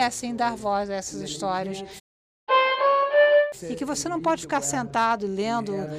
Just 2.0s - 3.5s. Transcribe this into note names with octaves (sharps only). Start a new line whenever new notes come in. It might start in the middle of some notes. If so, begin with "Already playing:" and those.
C5
C#5
D5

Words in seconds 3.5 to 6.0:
E que você não pode ficar sentado lendo